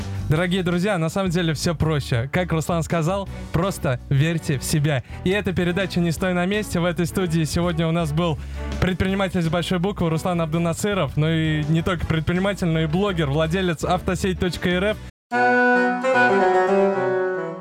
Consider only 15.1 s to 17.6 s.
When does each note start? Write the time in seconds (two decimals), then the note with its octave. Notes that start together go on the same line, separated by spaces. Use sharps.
15.32 B2 B3
15.73 F#3
16.02 C4
16.12 B2 B3
16.29 G3
16.39 F#3
16.53 F#3
16.66 G3
16.94 C3 F#3
17.35 E3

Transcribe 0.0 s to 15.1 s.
Дорогие друзья, на самом деле все проще. Как Руслан сказал, просто верьте в себя. И эта передача «Не стой на месте». В этой студии сегодня у нас был предприниматель с большой буквы Руслан Абдунасыров, ну и не только предприниматель, но и блогер, владелец автосеть.рф.